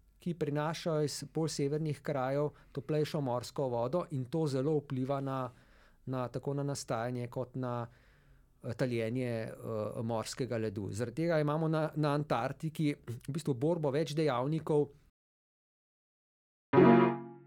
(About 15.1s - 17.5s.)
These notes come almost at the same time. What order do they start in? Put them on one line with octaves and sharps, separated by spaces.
C#3 F#3 E4 A#3 F4